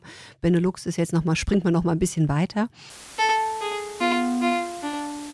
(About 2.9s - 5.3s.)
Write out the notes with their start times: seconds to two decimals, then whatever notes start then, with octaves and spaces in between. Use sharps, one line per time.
3.18 A4
3.60 G#4
4.00 B3 F4
4.42 F4
4.83 D4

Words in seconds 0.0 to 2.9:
Genau. Benelux ist jetzt nochmal, springt man nochmal ein bisschen weiter.